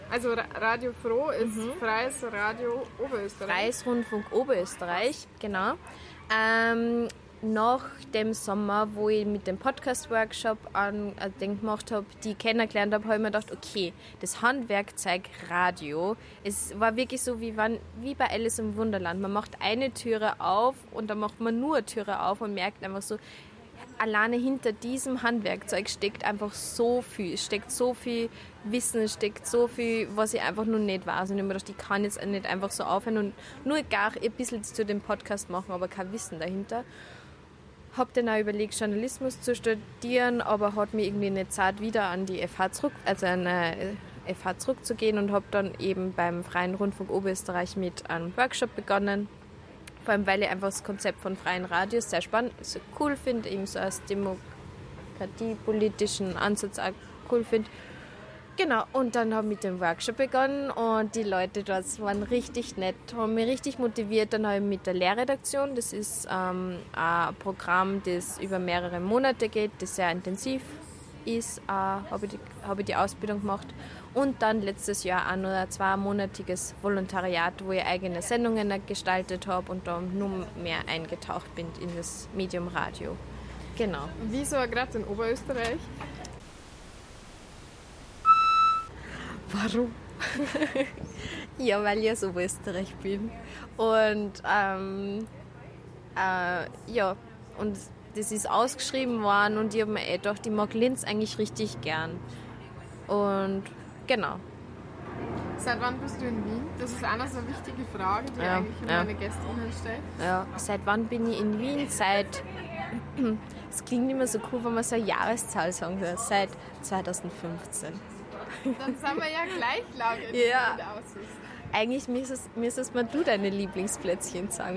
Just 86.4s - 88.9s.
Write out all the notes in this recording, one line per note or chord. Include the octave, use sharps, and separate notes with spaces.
E6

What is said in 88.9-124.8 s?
Warum? ja, weil ich aus Oberösterreich bin. Und ähm, äh, ja, und das ist ausgeschrieben worden und ich habe mir eh gedacht, ich mag Linz eigentlich richtig gern. Und genau. Seit wann bist du in Wien? Das ist noch so eine wichtige Frage, die Ja, eigentlich immer ja. meine Gästinnen stellen. Ja, seit wann bin ich in Wien? Seit. Es klingt immer so cool, wenn man so eine Jahreszahl sagen soll. Seit 2015. Dann sind wir ja gleich lang in Ja. der Aussicht. Eigentlich müsstest, müsstest mal du deine Lieblingsplätzchen sagen.